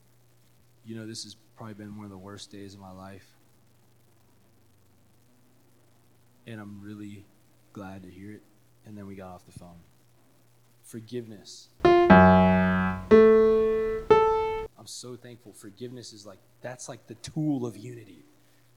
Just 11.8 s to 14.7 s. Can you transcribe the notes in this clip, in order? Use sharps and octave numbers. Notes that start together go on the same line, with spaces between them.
F4
F#2
A3
A4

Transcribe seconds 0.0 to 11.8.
You know, this has probably been one of the worst days of my life. And I'm really glad to hear it. And then we got off the phone. Forgiveness.